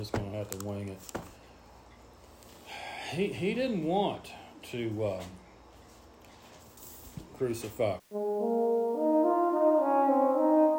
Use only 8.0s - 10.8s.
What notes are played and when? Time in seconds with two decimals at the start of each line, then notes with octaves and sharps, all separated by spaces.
8.12 G#3
8.40 A#3
8.96 D#4
9.24 F4
9.52 D#4
9.80 C#4
10.08 C4
10.36 D#4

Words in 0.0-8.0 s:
just going to have to wing it. He he didn't want to um, crucify